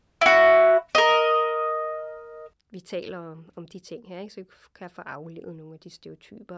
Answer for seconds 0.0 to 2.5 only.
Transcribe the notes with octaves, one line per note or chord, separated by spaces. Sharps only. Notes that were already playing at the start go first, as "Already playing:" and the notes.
E4 F#4
A#4 D#5